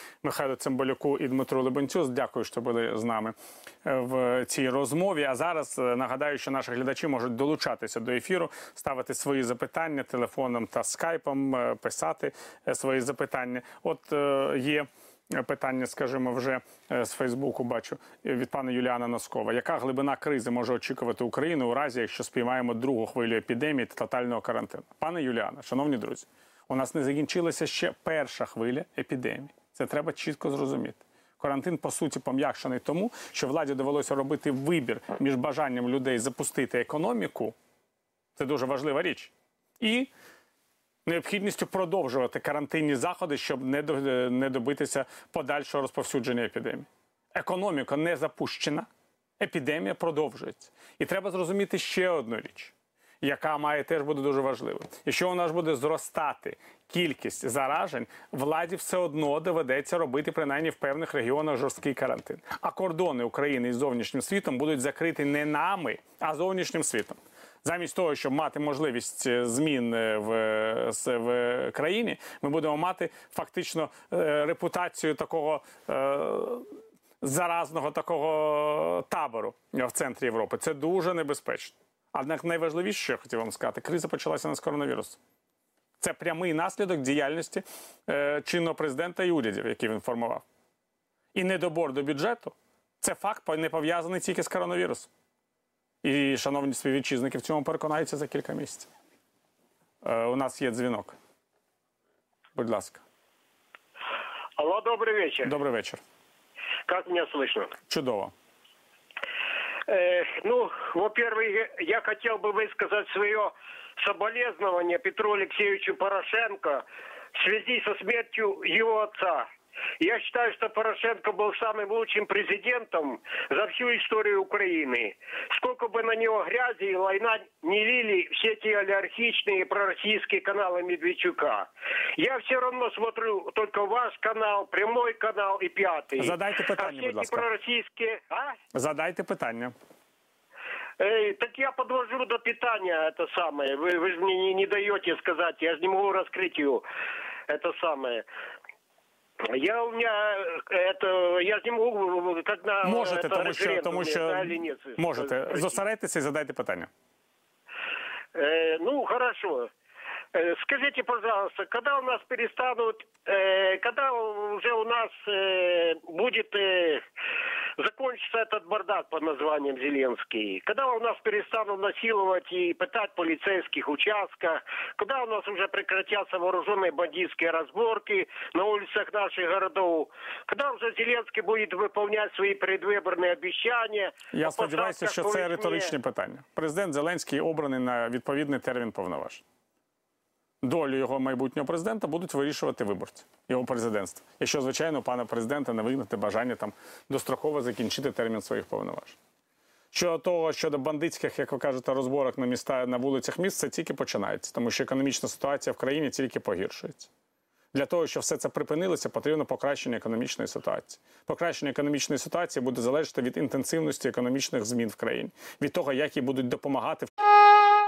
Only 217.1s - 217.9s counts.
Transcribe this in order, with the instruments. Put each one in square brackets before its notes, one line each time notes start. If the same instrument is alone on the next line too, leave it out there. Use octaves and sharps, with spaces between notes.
[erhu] G#4